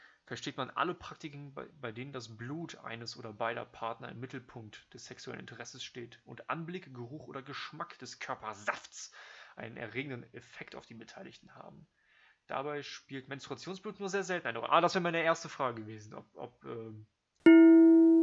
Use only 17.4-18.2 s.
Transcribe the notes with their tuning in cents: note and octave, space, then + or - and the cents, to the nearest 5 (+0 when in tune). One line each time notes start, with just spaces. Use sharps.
E4 -5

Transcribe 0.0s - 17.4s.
versteht man alle Praktiken, bei, bei denen das Blut eines oder beider Partner im Mittelpunkt des sexuellen Interesses steht und Anblick, Geruch oder Geschmack des Körpersafts einen erregenden Effekt auf die Beteiligten haben. Dabei spielt Menstruationsblut nur sehr selten eine Rolle. Ah, das wäre meine erste Frage gewesen, ob, ob ähm,